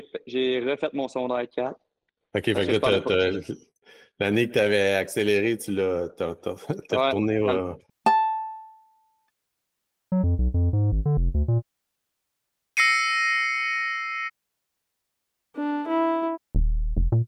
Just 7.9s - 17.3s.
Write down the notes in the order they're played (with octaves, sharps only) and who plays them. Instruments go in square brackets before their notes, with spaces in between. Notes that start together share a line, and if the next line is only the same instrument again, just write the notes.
[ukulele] A5
[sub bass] F#3
F2
B1
F2
G#2
G#1
D3
F1
D2
A#2
[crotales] E6 A#6 C7 C#7 D#7
[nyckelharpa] D4
E4
[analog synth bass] D#1
F1
A#2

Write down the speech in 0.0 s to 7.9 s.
j'ai refait mon secondaire 4. OK, fait que l'année que tu avais accéléré, tu l'as Ouais. retourné euh,